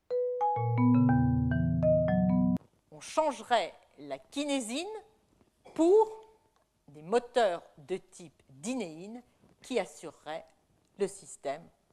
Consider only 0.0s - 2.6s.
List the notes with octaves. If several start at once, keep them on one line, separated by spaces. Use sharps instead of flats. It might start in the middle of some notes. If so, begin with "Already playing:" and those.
B4
G#5
A#2
B3
C#3
E2
E3
D#5
F#3
B3